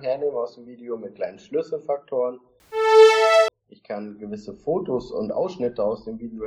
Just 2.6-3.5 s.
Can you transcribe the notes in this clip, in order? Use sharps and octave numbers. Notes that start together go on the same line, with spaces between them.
A4
E5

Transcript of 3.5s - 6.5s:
Ich kann gewisse Fotos und Ausschnitte aus dem Video